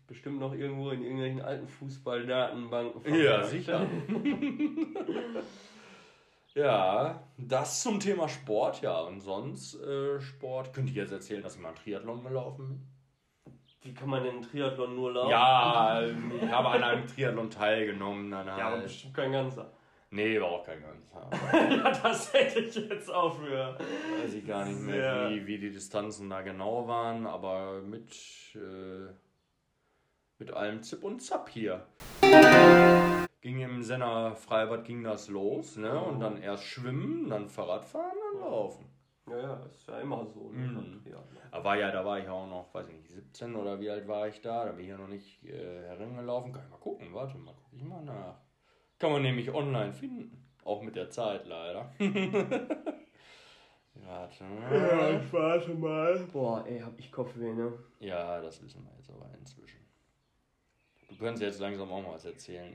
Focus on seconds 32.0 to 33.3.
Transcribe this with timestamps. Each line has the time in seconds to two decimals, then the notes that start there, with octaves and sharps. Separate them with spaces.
32.23 G4
32.33 D#4
32.42 B3
32.52 F3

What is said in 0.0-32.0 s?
Bestimmt noch irgendwo in irgendwelchen alten Fußballdatenbanken. Ja, sicher. ja, das zum Thema Sport, ja. Und sonst äh, Sport. Könnte ich jetzt erzählen, dass ich mal einen Triathlon gelaufen bin? Wie kann man denn einen Triathlon nur laufen? Ja, ich habe an einem Triathlon teilgenommen. Dann Ja, aber halt. bestimmt kein ganzer. Nee, war auch kein ganzer. ja, das hätte ich jetzt auch für. Weiß ich gar nicht mehr, wie, wie die Distanzen da genau waren, aber mit, äh, mit allem Zip und Zap hier.